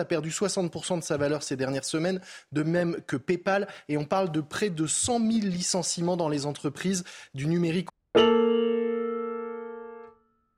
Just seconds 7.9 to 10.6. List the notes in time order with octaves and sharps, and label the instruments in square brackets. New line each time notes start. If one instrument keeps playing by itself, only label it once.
[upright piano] A#3 A4 F7 F#7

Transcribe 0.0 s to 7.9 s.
perdu 60% de sa valeur ces dernières semaines, de même que PayPal. Et on parle de près de 100 000 licenciements dans les entreprises du numérique